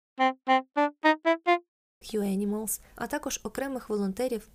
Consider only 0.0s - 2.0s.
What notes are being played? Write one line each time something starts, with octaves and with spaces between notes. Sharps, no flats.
C4
C4
D4
D#4
E4
F4